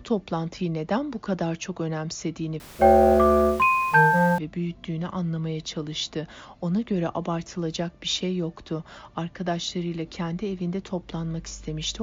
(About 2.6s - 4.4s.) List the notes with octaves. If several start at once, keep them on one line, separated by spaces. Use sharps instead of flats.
D2 C#5 G5
D6
C6 D#7
D#3 A5 G6
F3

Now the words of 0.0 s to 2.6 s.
toplantıyı neden bu kadar çok önemsediğini